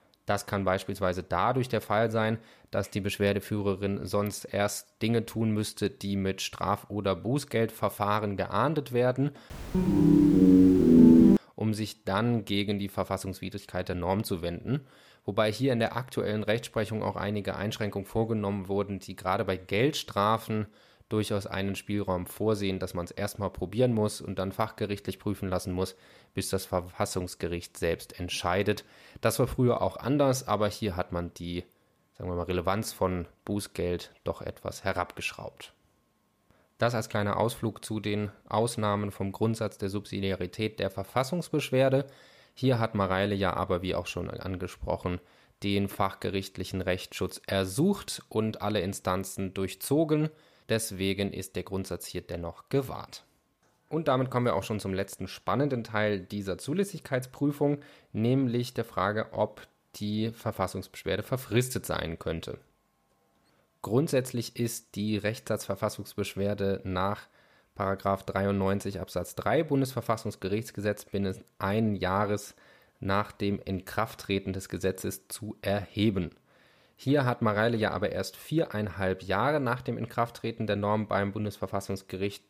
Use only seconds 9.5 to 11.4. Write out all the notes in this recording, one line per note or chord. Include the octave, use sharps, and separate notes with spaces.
F#3
G2 E3
F#2
E2
A3
G3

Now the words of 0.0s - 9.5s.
Das kann beispielsweise dadurch der Fall sein, dass die Beschwerdeführerin sonst erst Dinge tun müsste, die mit Straf- oder Bußgeldverfahren geahndet werden,